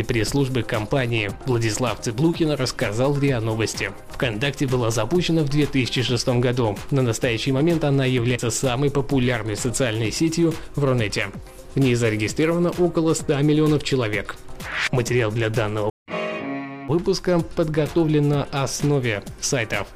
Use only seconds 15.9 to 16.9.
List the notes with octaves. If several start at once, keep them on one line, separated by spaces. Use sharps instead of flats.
E3 F3 A3 G4 C#5 D#5
C#3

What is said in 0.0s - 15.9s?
пресс-службы компании Владислав Цыблукин рассказал РИА Новости. ВКонтакте была запущена в 2006 году. На настоящий момент она является самой популярной социальной сетью в Рунете. В ней зарегистрировано около 100 миллионов человек. Материал для данного